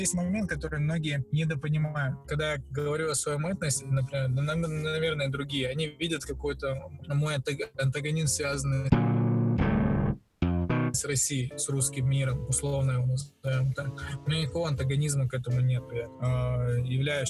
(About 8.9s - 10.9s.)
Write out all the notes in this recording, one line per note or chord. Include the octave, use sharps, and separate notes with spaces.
A#2 D3 F#3
D1 C2 F#2 A3
F2
B2 D#3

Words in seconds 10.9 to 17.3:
с Россией, с русским миром, условно его назовем так. У меня никакого антагонизма к этому нет. Я э, являюсь